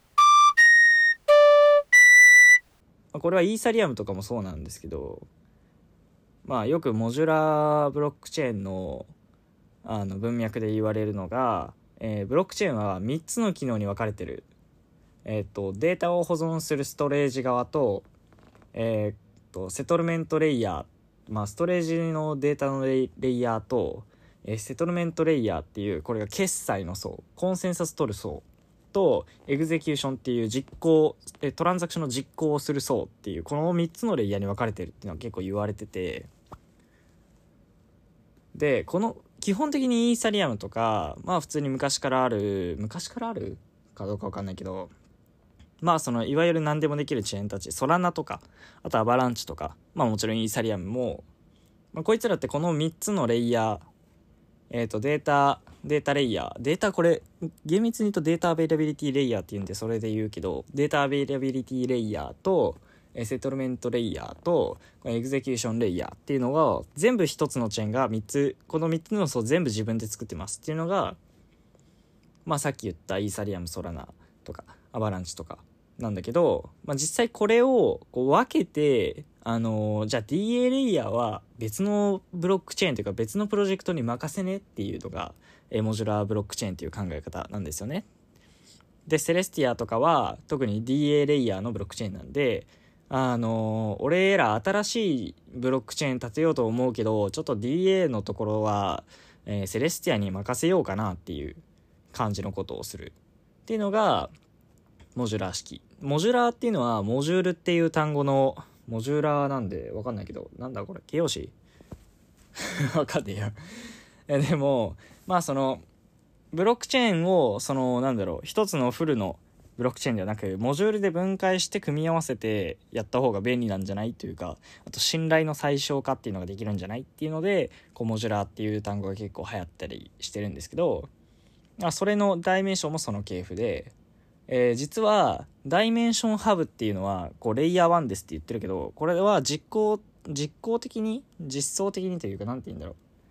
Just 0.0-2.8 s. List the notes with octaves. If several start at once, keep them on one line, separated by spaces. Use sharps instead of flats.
D6
A#6
D5
B6